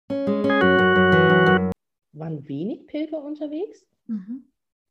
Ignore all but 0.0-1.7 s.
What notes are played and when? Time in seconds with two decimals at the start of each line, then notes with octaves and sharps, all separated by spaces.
0.10 C#4
0.27 G#3
0.44 C#4
0.50 G#4
0.61 F#2 F#4
0.79 F#2
0.96 F#2
1.12 E3
1.30 F#2
1.46 F#2